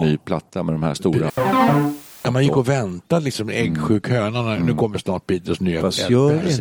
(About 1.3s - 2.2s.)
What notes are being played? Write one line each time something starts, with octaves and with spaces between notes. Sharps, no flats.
C3
G3
C4
A#3
D3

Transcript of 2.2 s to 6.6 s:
Ja, man gick och väntade liksom, äggsjuk höna. när- Nu kommer snart Beatles nya Fast gör precis.